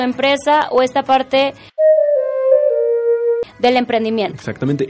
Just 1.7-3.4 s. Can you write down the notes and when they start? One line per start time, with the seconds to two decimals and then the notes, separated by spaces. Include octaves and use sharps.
1.78 D#5
1.97 D5
2.16 C5
2.52 D5
2.70 A#4